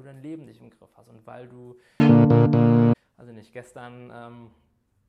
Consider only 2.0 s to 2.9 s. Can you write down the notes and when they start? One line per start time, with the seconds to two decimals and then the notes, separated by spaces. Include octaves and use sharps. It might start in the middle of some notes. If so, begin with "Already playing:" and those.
Already playing: D3 A#3 D4
2.09 A#2
2.30 A#2
2.53 A#2